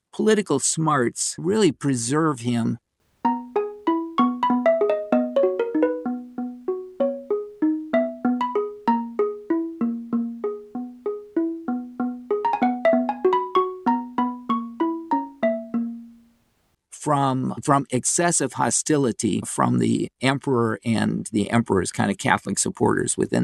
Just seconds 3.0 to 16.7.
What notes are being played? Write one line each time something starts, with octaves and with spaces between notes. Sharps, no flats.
B3 A#5
G#4 G#5
E4 B5
B3 C#6
B5
B3
E5
G#4
D#5
B3 D#5
C#5
F#4
A#4
D#4
B4
B3
B3
F#4
B3 C#5
G#4
D#4
B3 E5
B3
B5
G#4
A#3 A#5
G#4
E4
A#3
A#3
G#4
B3
G#4
E4
B3
B3
G#4
A#5
G#5
B3 F#5
E5
B3
G#5
F#4
B5
F#4 C#6
B3 A#5
B3 B5
A#3 C#6
E4 B5
C#4 A#5
A#3 E5
A#3